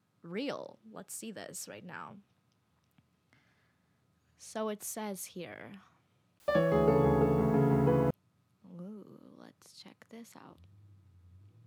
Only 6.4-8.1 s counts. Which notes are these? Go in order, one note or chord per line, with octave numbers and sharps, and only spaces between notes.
D5
E3 C#5
D2 G#4
C#3 A4
D2 G#4
E3 A4
D2
C#3
D2
E3 B4